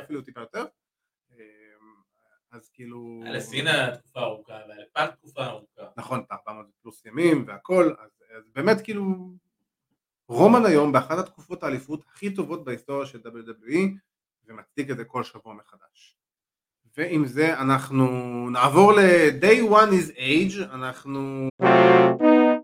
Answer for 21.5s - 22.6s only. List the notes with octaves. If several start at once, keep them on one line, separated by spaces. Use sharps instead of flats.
C3 F#3 A3 C4 F4 F#4
B3 D#4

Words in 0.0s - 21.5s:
אפילו טיפה יותר. אמ, אז כאילו... היה לסינה תקופה ארוכה, והיה לפן תקופה ארוכה. נכון, 400 פלוס ימים והכל, אז באמת כאילו רומן היום באחת התקופות האליפות הכי טובות בהיסטוריה של WWE ומצדיק את זה כל שבוע מחדש. ועם זה אנחנו נעבור ל-day one is age, אנחנו